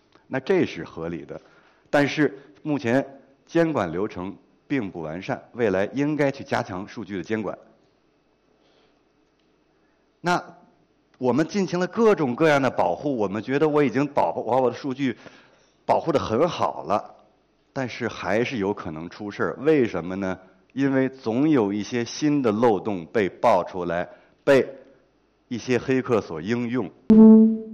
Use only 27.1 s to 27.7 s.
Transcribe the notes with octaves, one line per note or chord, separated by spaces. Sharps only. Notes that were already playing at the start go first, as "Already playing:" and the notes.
Already playing: A3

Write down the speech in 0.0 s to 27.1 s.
那这是合理的。但是目前监管流程并不完善，未来应该去加强数据的监管。那我们进行了各种各样的保护，我们觉得我已经保护把我的数据保护的很好了，但是还是有可能出事儿。为什么呢？因为总有一些新的漏洞被爆出来，被一些黑客所应用